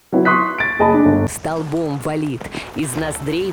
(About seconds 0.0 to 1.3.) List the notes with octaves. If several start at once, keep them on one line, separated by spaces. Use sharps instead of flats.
F#3 B3 E4
C6 C#6 D#6 F#6 B6
A6 D7
F#1 G#4 D#5 A5 B5
D4
G1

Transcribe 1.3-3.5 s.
столбом валит, из ноздрей